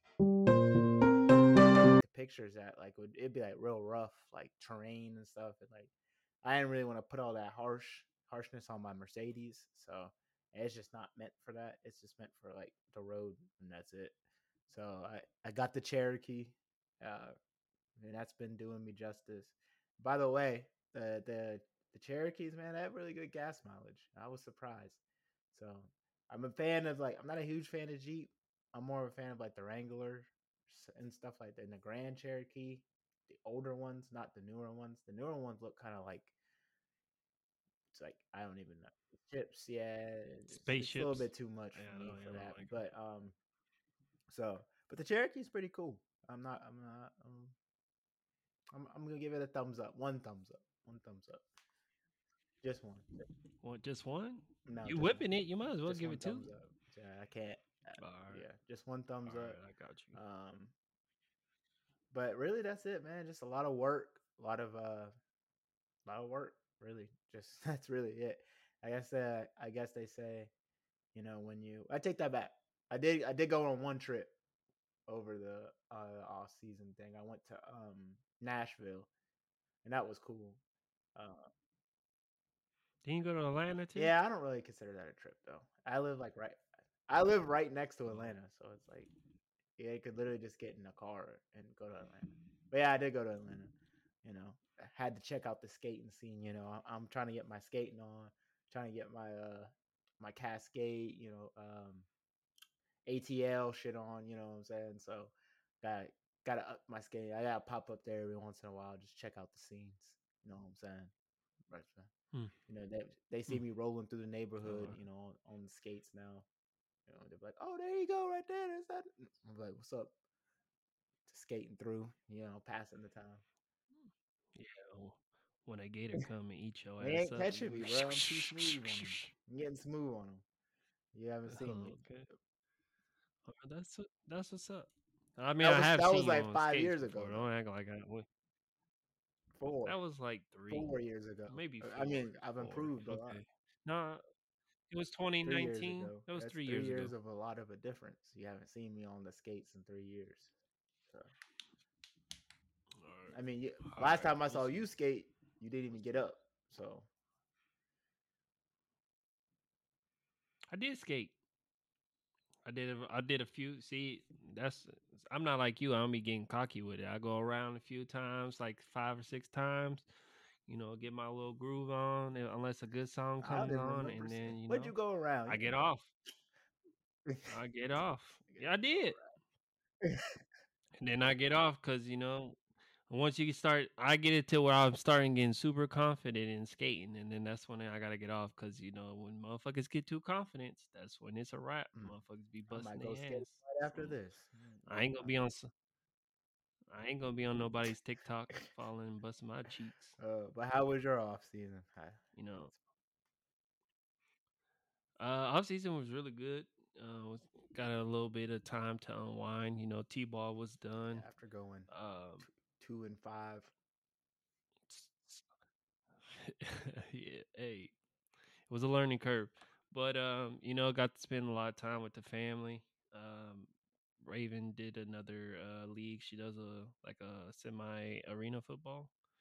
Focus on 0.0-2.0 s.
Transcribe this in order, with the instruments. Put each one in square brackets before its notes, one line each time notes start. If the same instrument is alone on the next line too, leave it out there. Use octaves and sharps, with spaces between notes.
[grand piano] G3
[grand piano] A#2 [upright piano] C5
[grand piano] A#2
[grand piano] C4 [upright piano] A#4
[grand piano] C3 [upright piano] C5
[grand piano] G3 [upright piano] D5
[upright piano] D5
[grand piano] C3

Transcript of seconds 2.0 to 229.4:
the pictures at like would it'd be like real rough like terrain and stuff and like I didn't really want to put all that harsh harshness on my Mercedes so it's just not meant for that it's just meant for like the road and that's it. So I I got the Cherokee uh and that's been doing me justice. By the way the the the Cherokees man they have really good gas mileage I was surprised. So I'm a fan of like I'm not a huge fan of Jeep I'm more of a fan of like the Wrangler and stuff like that. And the Grand Cherokee, the older ones, not the newer ones. The newer ones look kind of like it's like I don't even know ships. Yeah, it's, it's a little bit too much Yeah, for me no, for yeah, that. like but um, so but the Cherokee's pretty cool. I'm not. I'm not. Um, I'm. I'm gonna give it a thumbs up. One thumbs up. One thumbs up. Just one. What? Just one? No, you whipping one. it? You might as well Just give it two. Yeah, I can't. Right. Yeah, just one thumbs All up. right, I got you. Um, but really, that's it, man. Just a lot of work, a lot of uh, a lot of work. Really, just that's really it. I guess uh, I guess they say, you know, when you I take that back. I did I did go on one trip over the uh off season thing. I went to um Nashville, and that was cool. Uh, Didn't you go to Atlanta too? yeah, I don't really consider that a trip though. I live like right. I live right next to. Atlanta, so it's like yeah, you could literally just get in a car and go to Atlanta. But yeah, I did go to Atlanta. You know, I had to check out the skating scene. You know, I'm trying to get my skating on, trying to get my uh my Cascade, you know, um ATL shit on. You know what I'm saying? So got gotta up my skate. I gotta pop up there every once in a while, just check out the scenes. You know what I'm saying? Right. Hmm. You know, they they see Hmm. me rolling through the neighborhood. You know, on, on the skates now. You know, they're like, "Oh, there you go, right there. There's that." Mm, I'm like, "What's up?" Just skating through, you know, passing the time. Hmm. Yeah, when a gator come and eat your They ass ain't up. catching me, bro. I'm too smooth on 'em. I'm getting smooth on them. You haven't seen me. Oh, okay. Oh, that's what- that's what's up. I mean, That I was- have that seen was like five skates years before. ago, Don't act like I. went- Four, That was like three, four years ago. maybe. Four, I mean, I've four. improved a lot. Okay. No, it was 2019. That was That's three years, years ago. of a lot of a difference. You haven't seen me on the skates in three years. So Alright. I mean, you, last right, time I saw you skate, you didn't even get up. So I did skate. I did. A, I did a few. See, that's. I'm not like you. I don't be getting cocky with it. I go around a few times, like five or six times. You know, get my little groove on, unless a good song comes on, and then you know, you go around? I get off. I get off. Yeah, I did. And then I get off because you know, once you start, I get it to where I'm starting getting super confident in skating, and then that's when I gotta get off because you know when motherfuckers get too confident, that's when it's a wrap. Mm. Motherfuckers be busting their ass. right after So, this. I ain't gonna be on. I ain't gonna be on nobody's TikTok falling and busting my cheeks. Uh, but how was your off season? You know, uh, off season was really good. Uh, was, got a little bit of time to unwind. You know, T-ball was done. After going Um, t- two and five, yeah, hey, it was a learning curve, but um, you know, got to spend a lot of time with the family. Um, Raven did another uh, league. She does a like a semi arena football.